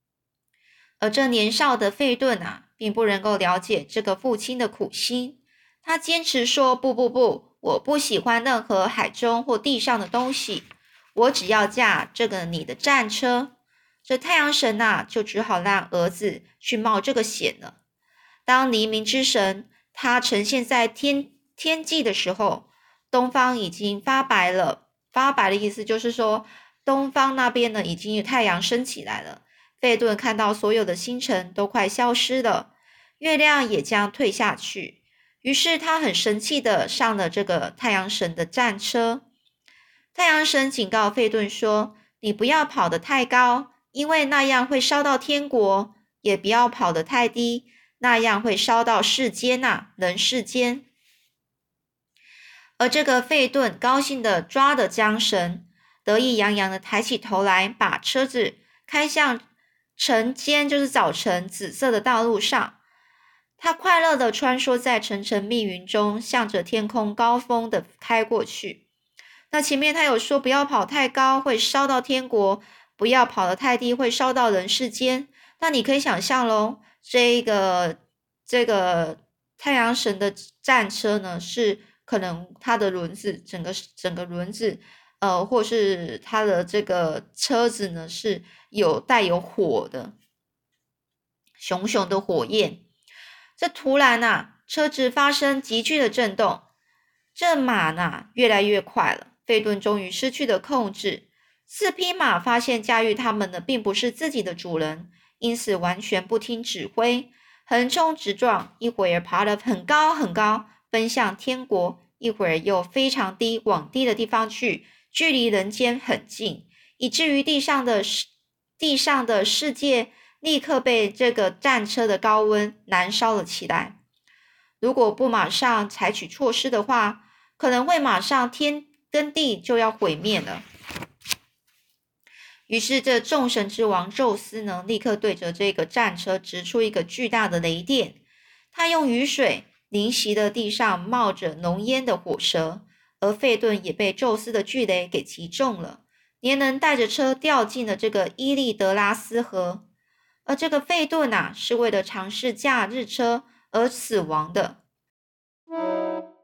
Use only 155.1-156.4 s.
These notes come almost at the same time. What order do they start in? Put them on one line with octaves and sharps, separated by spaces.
E4 D#4 F#3